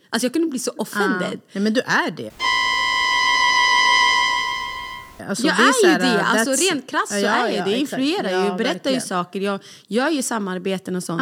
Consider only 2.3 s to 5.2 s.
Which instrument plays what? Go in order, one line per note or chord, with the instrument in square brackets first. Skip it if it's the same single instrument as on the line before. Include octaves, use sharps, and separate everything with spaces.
[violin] B5 C6